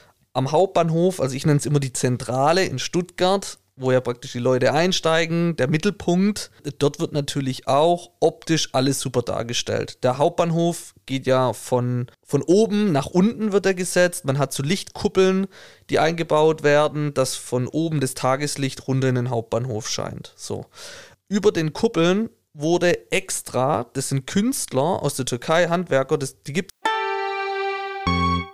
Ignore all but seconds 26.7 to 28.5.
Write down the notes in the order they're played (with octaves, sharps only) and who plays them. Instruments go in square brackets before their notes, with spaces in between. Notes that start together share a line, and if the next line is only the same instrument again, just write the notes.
[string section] G4 [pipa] A4
[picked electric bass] F2 [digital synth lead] C#6